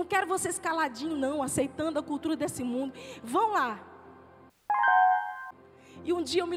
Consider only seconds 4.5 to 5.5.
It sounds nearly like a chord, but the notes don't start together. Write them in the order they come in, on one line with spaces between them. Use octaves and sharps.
G#5 C6 A#5 G6 F#5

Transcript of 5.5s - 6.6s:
e um dia eu me